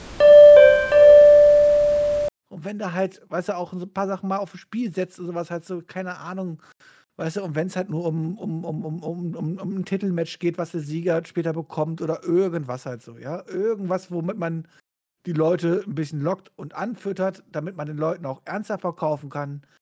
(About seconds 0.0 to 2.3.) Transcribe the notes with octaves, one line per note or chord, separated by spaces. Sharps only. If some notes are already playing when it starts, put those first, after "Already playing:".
D5
C5
D5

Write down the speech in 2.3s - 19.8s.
und wenn da halt, weißt du, auch ein paar Sachen mal auf das Spiel setzt und sowas, halt so, keine Ahnung, weißt du, und wenn es halt nur um, um, um, um, um, um, um ein Titelmatch geht, was der Sieger später bekommt oder irgendwas halt so, ja. Irgendwas, womit man die Leute ein bisschen lockt und anfüttert, damit man den Leuten auch ernster verkaufen kann.